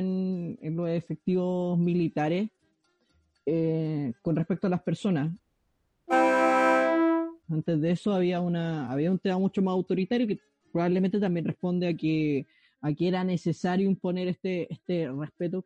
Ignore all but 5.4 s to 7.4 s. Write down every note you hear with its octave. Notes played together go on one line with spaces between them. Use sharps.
G3 C4 E4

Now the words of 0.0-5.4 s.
en, en los efectivos militares eh, con respecto a las personas.